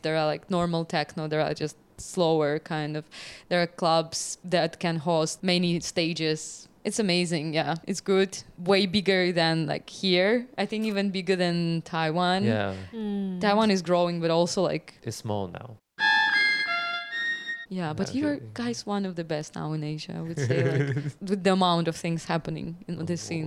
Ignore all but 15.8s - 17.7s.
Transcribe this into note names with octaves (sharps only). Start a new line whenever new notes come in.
G#5 A5
G#6 C7
F5
A#6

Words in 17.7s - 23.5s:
yeah, but you're actually. guys one of the best now in Asia. I would say like with the amount of things happening in this Oh, scene.